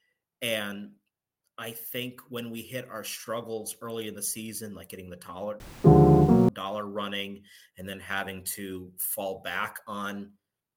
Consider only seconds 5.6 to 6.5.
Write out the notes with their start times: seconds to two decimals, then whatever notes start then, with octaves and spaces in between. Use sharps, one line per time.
5.84 D#2 D3 F3 G#3
6.28 B2 F#3 A#3